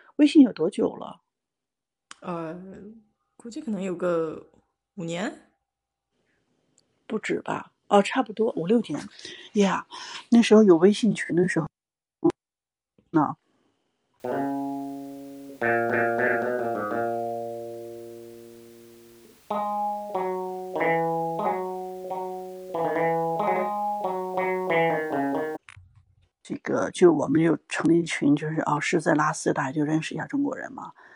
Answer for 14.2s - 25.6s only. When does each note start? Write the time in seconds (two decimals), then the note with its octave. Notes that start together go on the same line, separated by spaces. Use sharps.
14.24 B2
14.32 C#3
15.62 A#2
15.90 B2
15.93 A#2
16.18 B2
16.26 A#2
16.42 B2
16.59 A#2
16.75 G#2
16.91 A#2
19.50 G#3
20.15 F#3
20.76 D#3
20.80 E3
21.39 G#3
21.45 F#3
22.10 F#3
22.74 E3
22.85 D#3
22.96 E3
23.39 G#3
23.47 F#3
23.56 G#3
24.04 F#3
24.37 F#3
24.70 E3
24.90 D#3
25.12 C#3
25.35 D#3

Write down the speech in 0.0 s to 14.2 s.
微信有多久了？呃，估计可能有个五年，不止吧？哦，差不多五六年。呀，那时候有微信群的时候，那